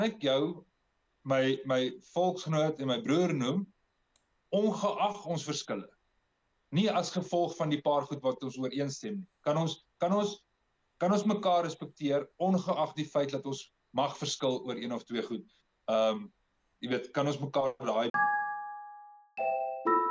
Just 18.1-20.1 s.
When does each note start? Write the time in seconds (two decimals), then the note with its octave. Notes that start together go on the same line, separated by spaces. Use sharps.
18.14 G#5 D6 G#6
19.37 C5 E5 G5 E7
19.85 E4 F4 A4 B5 E6 A#6